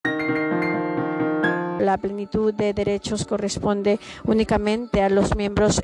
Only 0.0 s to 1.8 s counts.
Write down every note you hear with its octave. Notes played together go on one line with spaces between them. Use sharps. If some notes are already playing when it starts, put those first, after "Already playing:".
D#3 A#6
C7
D#3
C7
F3
C7
F3
D#3
D#3
F3 G#6